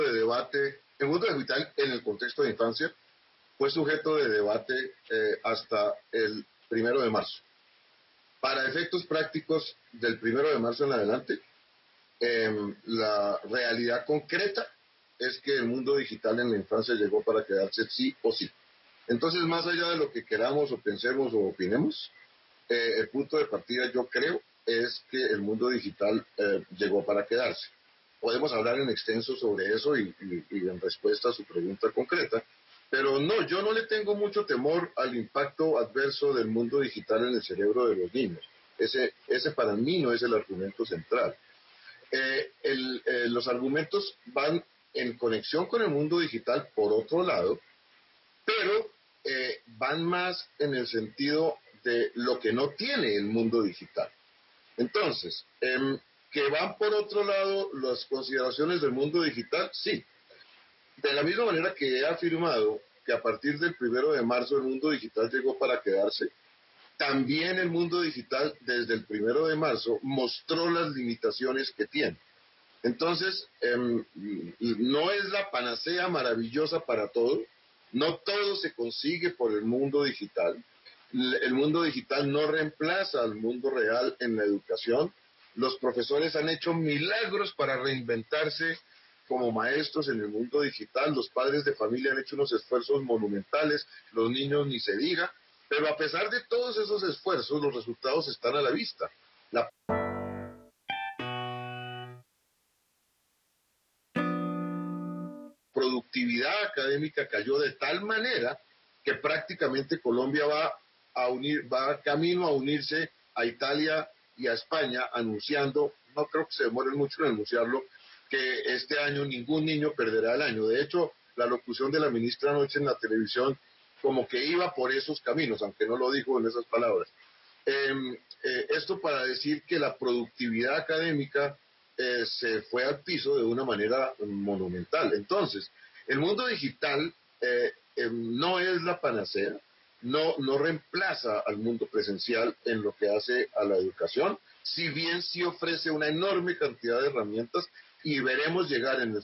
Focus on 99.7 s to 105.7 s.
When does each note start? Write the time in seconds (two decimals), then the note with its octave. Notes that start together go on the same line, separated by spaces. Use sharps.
99.89 G1 A4 D5 E5
100.90 G5 A5
101.19 B2 F#4
104.16 F3 B3 D4 D#6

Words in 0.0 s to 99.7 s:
de debate, el mundo digital en el contexto de infancia fue sujeto de debate eh, hasta el primero de marzo. Para efectos prácticos del primero de marzo en adelante, em, la realidad concreta es que el mundo digital en la infancia llegó para quedarse sí o sí. Entonces, más allá de lo que queramos o pensemos o opinemos, eh, el punto de partida yo creo es que el mundo digital eh, llegó para quedarse. Podemos hablar en extenso sobre eso y, en respuesta a su pregunta concreta, pero no, yo no le tengo mucho temor al impacto adverso del mundo digital en el cerebro de los niños. Ese, ese para mí no es el argumento central. Eh, los argumentos van en conexión con el mundo digital por otro lado, pero eh, van más en el sentido de lo que no tiene el mundo digital. Entonces, em, que van por otro lado las consideraciones del mundo digital, sí. De la misma manera que he afirmado que a partir del primero de marzo el mundo digital llegó para quedarse, también el mundo digital desde el primero de marzo mostró las limitaciones que tiene. Entonces, em, no es la panacea maravillosa para todo, no todo se consigue por el mundo digital. El mundo digital no reemplaza al mundo real en la educación. Los profesores han hecho milagros para reinventarse como maestros en el mundo digital. Los padres de familia han hecho unos esfuerzos monumentales, los niños ni se diga. Pero a pesar de todos esos esfuerzos, los resultados están a la vista. La